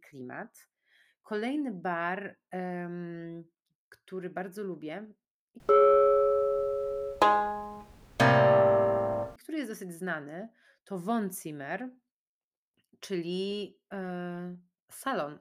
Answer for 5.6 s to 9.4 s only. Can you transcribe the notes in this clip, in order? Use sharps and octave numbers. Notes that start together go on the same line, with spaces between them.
G#4 C#5 E6
G#3
A2 C3 G3 A#3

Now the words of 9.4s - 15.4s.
który jest dosyć znany, to Wohnzimmer, czyli y, salon